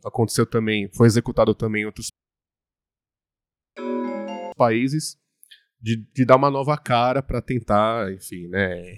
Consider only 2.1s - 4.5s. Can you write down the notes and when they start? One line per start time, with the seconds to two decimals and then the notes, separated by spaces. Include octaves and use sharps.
3.77 B3 E4 F#4 G#4 C#5 D5
4.04 G#3 C#5
4.27 C5 F5 A5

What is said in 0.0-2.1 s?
aconteceu também, foi executado também em outros